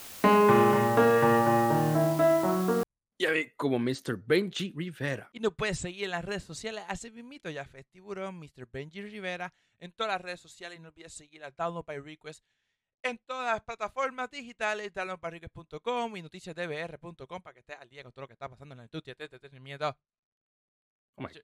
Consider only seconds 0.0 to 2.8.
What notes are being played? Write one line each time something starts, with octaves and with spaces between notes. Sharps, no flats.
G#3
A#2
A#2
A#3
A#2
A#2
D#3
E4
E4
F#3
A#3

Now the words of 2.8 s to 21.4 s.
Ya ve como Mr. Benji Rivera. Y nos puedes seguir en las redes sociales. Así mismito, Jafet Tiburón, Mr. Benji Rivera. En todas las redes sociales. Y no olvides seguir a Download by Request en todas las plataformas digitales, downloadbyrequest.com y noticiasdbr.com para que estés al día con todo lo que está pasando en tuti, te, te, miedo. Oh my